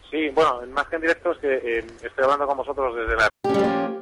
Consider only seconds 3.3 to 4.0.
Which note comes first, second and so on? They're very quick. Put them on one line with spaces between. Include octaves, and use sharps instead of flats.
G4 C#4 G3 F3 A#3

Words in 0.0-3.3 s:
Sí, bueno, más que en directo es que eh, estoy hablando con vosotros desde la